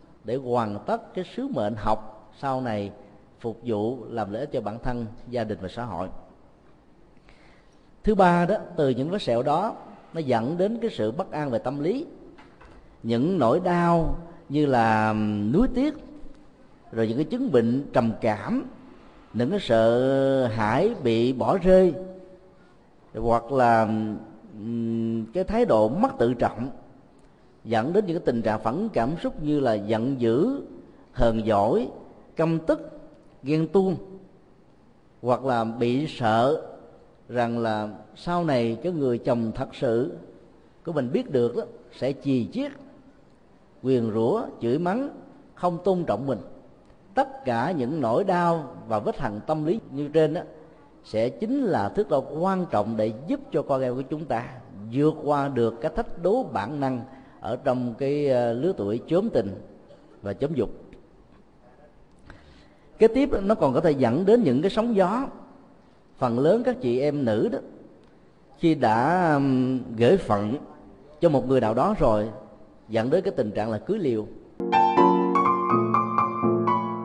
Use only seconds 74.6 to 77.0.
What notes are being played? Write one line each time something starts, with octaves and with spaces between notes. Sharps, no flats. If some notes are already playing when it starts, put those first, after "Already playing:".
Already playing: F#3 A#3 C#4 F4
G5 A5
F#3 A#3 C#4 F4 A5 B5
C#6
C6 D6
A#2 F3 A3 C#6 D#6
C6 D6
C6 D6
A#2 F3 A3
B5 C#6